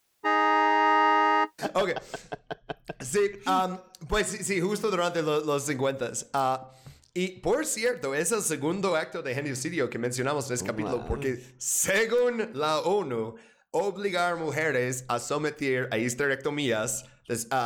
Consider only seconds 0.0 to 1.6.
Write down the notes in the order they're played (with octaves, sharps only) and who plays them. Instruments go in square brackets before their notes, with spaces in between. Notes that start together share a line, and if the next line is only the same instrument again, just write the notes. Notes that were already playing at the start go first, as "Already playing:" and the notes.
[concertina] D#4 G#4 A#5